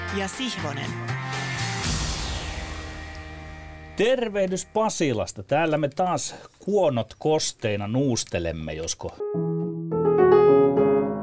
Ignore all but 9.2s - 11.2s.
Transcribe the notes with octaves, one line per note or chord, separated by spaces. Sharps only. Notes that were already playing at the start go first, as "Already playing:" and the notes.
Already playing: G#4
E3
E3
E1 A4
G#4
E1 F#4
G#4
C#3
G#1 G#4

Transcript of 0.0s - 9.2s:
ja Sihvonen. Tervehdys Pasilasta. Täällä me taas kuonot kosteina nuustelemme, josko